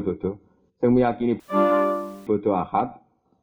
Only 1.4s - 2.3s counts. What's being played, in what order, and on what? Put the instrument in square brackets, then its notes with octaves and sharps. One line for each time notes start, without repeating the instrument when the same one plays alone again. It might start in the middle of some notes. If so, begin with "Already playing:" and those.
[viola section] G3 D4 F4 D5